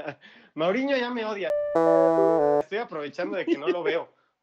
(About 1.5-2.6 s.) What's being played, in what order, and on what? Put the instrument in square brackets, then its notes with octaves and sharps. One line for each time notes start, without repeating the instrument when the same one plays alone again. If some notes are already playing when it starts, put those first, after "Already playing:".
Already playing: [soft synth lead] D5
[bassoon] E3 [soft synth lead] E5
[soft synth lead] D5
C#5
B4
G4
A4
[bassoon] D3 [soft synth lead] B4